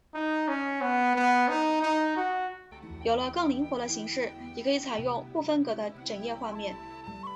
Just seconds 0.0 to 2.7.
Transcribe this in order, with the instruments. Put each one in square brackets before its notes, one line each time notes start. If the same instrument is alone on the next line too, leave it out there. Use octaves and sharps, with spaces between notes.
[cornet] D#4
C#4
B3
B3
D#4
D#4
F#4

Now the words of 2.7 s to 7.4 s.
有了更灵活的形式，也可以采用不分格的整页画面。